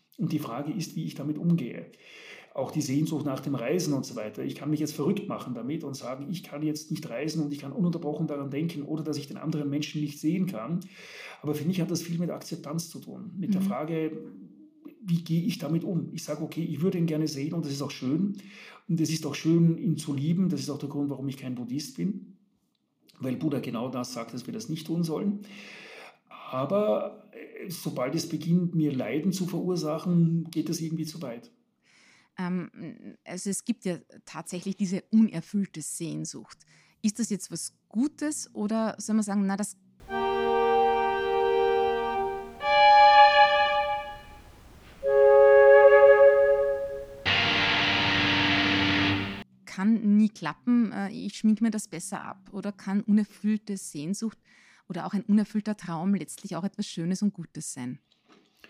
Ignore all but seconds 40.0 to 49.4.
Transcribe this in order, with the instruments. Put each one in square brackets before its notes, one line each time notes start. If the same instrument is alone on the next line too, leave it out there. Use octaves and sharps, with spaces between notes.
[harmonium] A#3 G4 G5
[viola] D5 G#5
[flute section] G#4 C#5
[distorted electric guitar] G2 A#3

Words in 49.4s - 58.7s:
kann nie klappen, äh, ich schminke mir das besser ab? Oder kann unerfüllte Sehnsucht oder auch ein unerfüllter Traum letztlich auch etwas Schönes und Gutes sein?